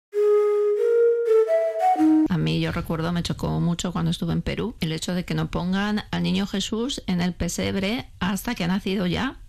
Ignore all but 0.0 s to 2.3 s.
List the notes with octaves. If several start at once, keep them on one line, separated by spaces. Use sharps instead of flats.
G#4
A#4
A4
E5
F#5
D#4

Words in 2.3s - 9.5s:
A mí yo recuerdo, me chocó mucho cuando estuve en Perú, el hecho de que no pongan al niño Jesús en el pesebre hasta que ha nacido ya.